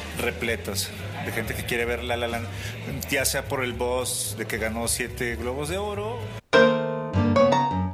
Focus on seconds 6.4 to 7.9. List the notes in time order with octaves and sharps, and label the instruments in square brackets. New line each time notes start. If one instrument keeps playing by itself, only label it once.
[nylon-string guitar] D#3 A3 A#3 [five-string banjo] A#4 C5 E5
[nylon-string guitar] G2 D3 A#3
[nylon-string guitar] C#3 B3 [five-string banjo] C#5
[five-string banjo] A5 A#5
[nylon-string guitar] F#2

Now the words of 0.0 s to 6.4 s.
repletas de gente que quiere ver La La Land, ya sea por el boss de que ganó siete globos de oro,